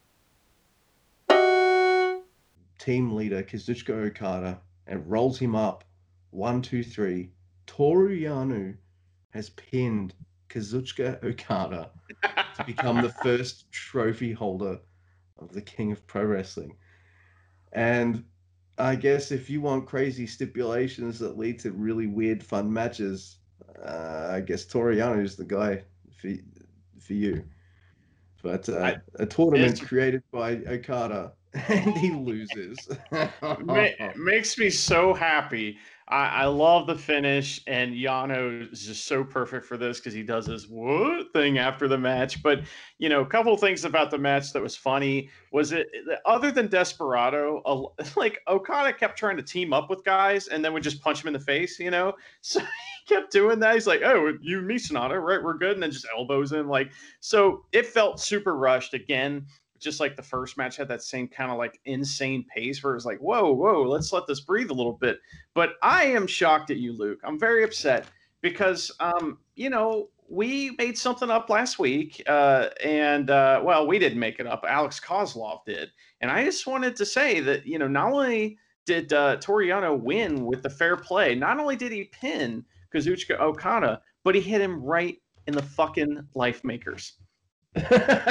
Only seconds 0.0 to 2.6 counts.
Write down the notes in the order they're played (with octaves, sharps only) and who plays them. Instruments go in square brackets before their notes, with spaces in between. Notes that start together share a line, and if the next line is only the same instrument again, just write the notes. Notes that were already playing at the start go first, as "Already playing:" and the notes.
[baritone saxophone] F#4 [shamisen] G4 D#5 E5